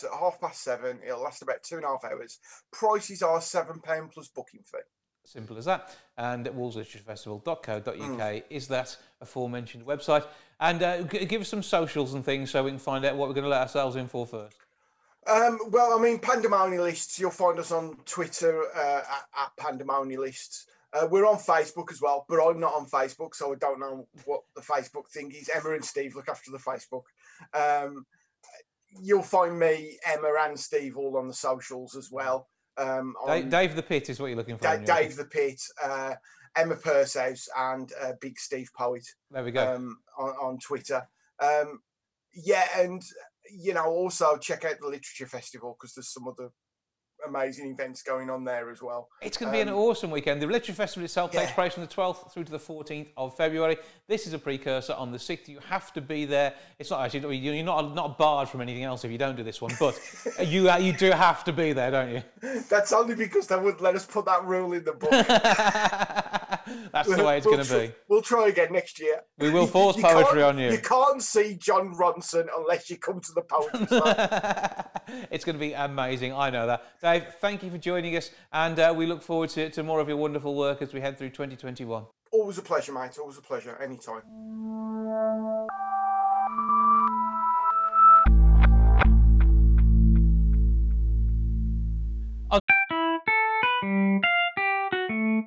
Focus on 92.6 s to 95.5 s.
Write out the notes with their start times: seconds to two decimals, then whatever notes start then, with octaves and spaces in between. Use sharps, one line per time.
92.70 G5
92.91 E4
93.28 A4
93.63 B4
93.82 G3
94.24 F5
94.57 G4
94.92 F#4
95.09 A3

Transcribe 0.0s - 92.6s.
at half past seven. It'll last about two and a half hours. Prices are seven pound plus booking fee. Simple as that. And wolvesliteratureFestival.co.uk Mm. is that aforementioned website. And uh, g- give us some socials and things so we can find out what we're going to let ourselves in for first. Um, well, I mean, Pandemonialists. You'll find us on Twitter uh, at, at Pandemonialists. Uh, we're on Facebook as well, but I'm not on Facebook, so I don't know what the Facebook thing is. Emma and Steve look after the Facebook. Um, you'll find me, Emma, and Steve all on the socials as well. Um, Dave, Dave the Pit is what you're looking for. Da- Dave the Pit, uh, Emma Pursehouse, and uh, Big Steve Poet There we go. um, on, on Twitter. Um, yeah, and you know, also check out the Literature Festival because there's some other amazing events going on there as well. It's going to be an Um, awesome weekend. The Literature Festival itself takes place from the 12th through to the 14th of February. This is a precursor on the 6th. You have to be there. It's not actually, you're not, not barred from anything else if you don't do this one, but you, uh, you do have to be there, don't you? That's only because they wouldn't let us put that rule in the book. That's the way it's We'll going to tr- be. We'll try again next year. We will force poetry can't- on you. You can't see Jon Ronson unless you come to the poetry it's going to be amazing. I know that. Dave, thank you for joining us, and uh, we look forward to, to more of your wonderful work as we head through 2021. Always a pleasure, mate. Always a pleasure. Anytime. On